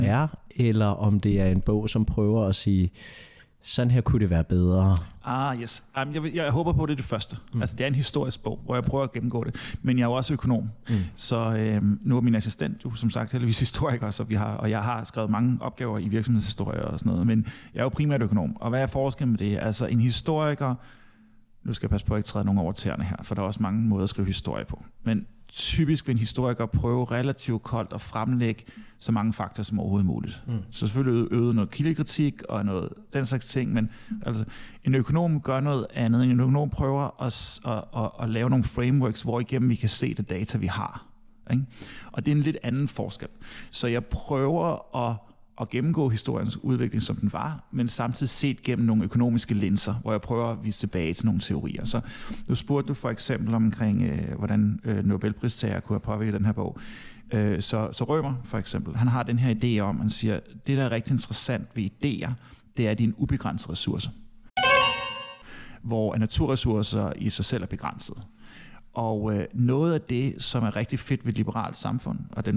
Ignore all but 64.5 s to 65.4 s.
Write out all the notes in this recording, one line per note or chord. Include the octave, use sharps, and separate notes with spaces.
F#5
C5
C#5
C5
A#5